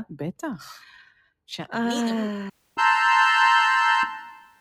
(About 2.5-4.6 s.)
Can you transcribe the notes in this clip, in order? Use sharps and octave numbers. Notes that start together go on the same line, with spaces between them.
A5 A#5 C6 E6 F#6 G6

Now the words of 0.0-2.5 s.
בטח. שאני אה.